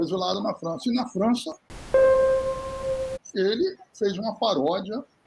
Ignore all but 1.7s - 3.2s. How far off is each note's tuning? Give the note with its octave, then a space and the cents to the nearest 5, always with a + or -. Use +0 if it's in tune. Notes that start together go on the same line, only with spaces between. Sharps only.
C5 +15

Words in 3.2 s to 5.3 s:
ele fez uma paródia